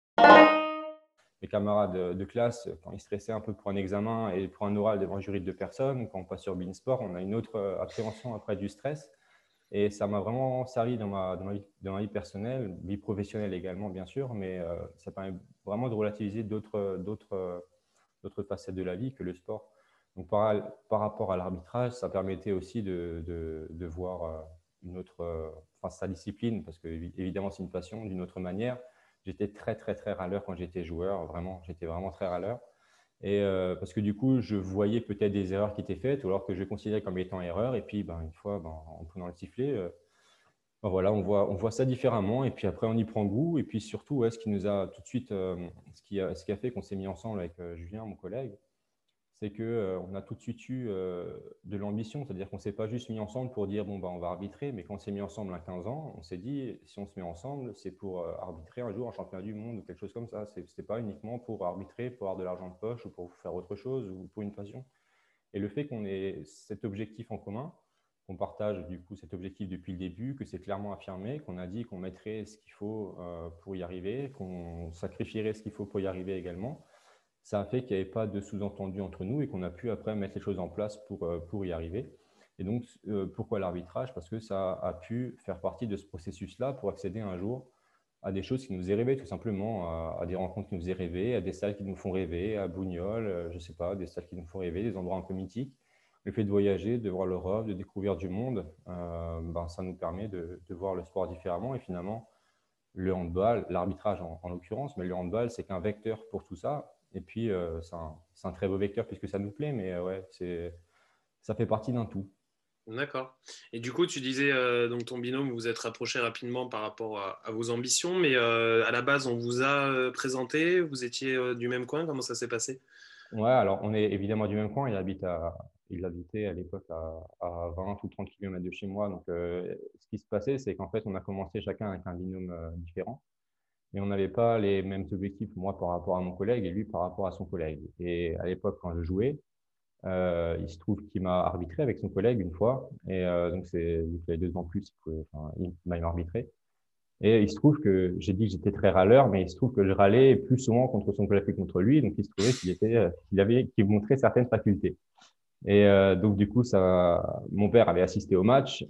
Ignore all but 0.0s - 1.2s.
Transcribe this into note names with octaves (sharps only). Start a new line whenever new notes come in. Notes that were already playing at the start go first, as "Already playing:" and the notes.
A#3
D4
G#3
D#4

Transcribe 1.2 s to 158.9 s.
mes camarades de, classe, quand ils stressaient un peu pour un examen et pour un oral devant un jury de deux personnes, quand on passe sur Beansport, on a une autre appréhension après du stress. Et ça m'a vraiment servi dans ma, dans ma, vie, personnelle, vie professionnelle également, bien sûr, mais euh, ça permet vraiment de relativiser d'autres facettes de la vie que le sport. Donc, par, par rapport à l'arbitrage, ça permettait aussi de, de, de voir euh, une autre, euh, enfin, sa discipline, parce que évidemment, c'est une passion d'une autre manière. J'étais très, très, très râleur quand j'étais joueur, vraiment, j'étais vraiment très râleur. Et euh, parce que du coup, je voyais peut-être des erreurs qui étaient faites, ou alors que je considérais comme étant erreurs. Et puis, ben, une fois, ben, en prenant le sifflet, euh, ben, voilà, on voit, ça différemment. Et puis après, on y prend goût. Et puis surtout, ce qui nous a tout de suite, euh, ce, qui ce qui a fait qu'on s'est mis ensemble avec Julien, mon collègue, c'est qu'on euh, a tout de suite eu euh, de l'ambition, c'est-à-dire qu'on ne s'est pas juste mis ensemble pour dire bon, bah, on va arbitrer, mais quand on s'est mis ensemble à 15 ans, on s'est dit si on se met ensemble, c'est pour euh, arbitrer un jour un championnat du monde ou quelque chose comme ça. Ce n'était pas uniquement pour arbitrer, pour avoir de l'argent de poche ou pour faire autre chose ou pour une passion. Et le fait qu'on ait cet objectif en commun, qu'on partage du coup cet objectif depuis le début, que c'est clairement affirmé, qu'on a dit qu'on mettrait ce qu'il faut pour y arriver, qu'on sacrifierait ce qu'il faut pour y arriver également ça a fait qu'il n'y avait pas de sous-entendu entre nous et qu'on a pu après mettre les choses en place pour, euh, pour y arriver. Et donc, euh, pourquoi l'arbitrage? Parce que ça a pu faire partie de ce processus-là pour accéder un jour à des choses qui nous faisaient rêver, tout simplement, à, des rencontres qui nous faisaient rêver, à des salles qui nous font rêver, à Bougnol, euh, je ne sais pas, des salles qui nous font rêver, des endroits un peu mythiques. Le fait de voyager, de voir l'Europe, de découvrir du monde, ben, ça nous permet de, de, voir le sport différemment. Et finalement, le handball, l'arbitrage en, en l'occurrence, mais le handball, c'est qu'un vecteur pour tout ça. Et puis, euh, c'est un, très beau vecteur puisque ça nous plaît, mais euh, ouais, c'est, ça fait partie d'un tout. D'accord. Et du coup, tu disais, euh, donc ton binôme, vous vous êtes rapproché rapidement par rapport à, vos ambitions, mais à la base, on vous a présenté, vous étiez du même coin, comment ça s'est passé? Ouais, alors on est évidemment du même coin, il, habite à, il habitait à l'époque à, à, 20 ou 30 km de chez moi, donc ce qui se passait, c'est qu'en fait, on a commencé chacun avec un binôme différent mais on n'avait pas les mêmes objectifs, moi par rapport à mon collègue et lui par rapport à son collègue. Et à l'époque, quand je jouais, euh, il se trouve qu'il m'a arbitré avec son collègue une fois, et euh, donc c'est vu qu'il deux ans plus, il, enfin, il m'a arbitré. Et il se trouve que j'ai dit que j'étais très râleur, mais il se trouve que je râlais plus souvent contre son collègue que contre lui, donc il se trouvait qu'il était, qu'il avait, qu'il montrait certaines facultés. Et euh, donc, du coup, ça, mon père avait assisté au match.